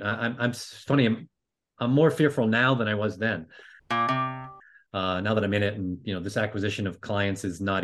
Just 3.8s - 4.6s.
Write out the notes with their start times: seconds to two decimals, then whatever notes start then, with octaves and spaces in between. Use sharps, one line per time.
3.90 A#2
4.09 C3